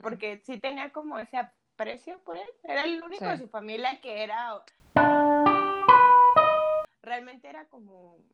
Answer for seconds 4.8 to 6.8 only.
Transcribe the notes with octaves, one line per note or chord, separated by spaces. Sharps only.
D4
G4
B4
D#5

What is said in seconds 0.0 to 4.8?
porque sí tenía como ese aprecio por él. Era el único Sí. de su familia que era,